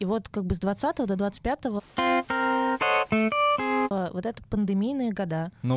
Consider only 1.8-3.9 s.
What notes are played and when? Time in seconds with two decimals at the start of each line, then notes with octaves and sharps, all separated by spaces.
1.98 C4 F4
2.30 C4 A#4
2.81 A4 C5 C#5 D#5 F#5
3.12 A3
3.32 D5
3.58 C4 G#4